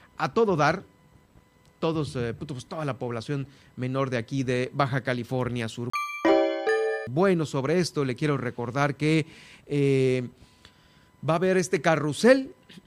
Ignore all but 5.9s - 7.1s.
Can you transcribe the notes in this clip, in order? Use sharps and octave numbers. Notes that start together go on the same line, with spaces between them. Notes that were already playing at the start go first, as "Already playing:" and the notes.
D6 D7
E4 G4 C#5 D#5 G5
A4 A6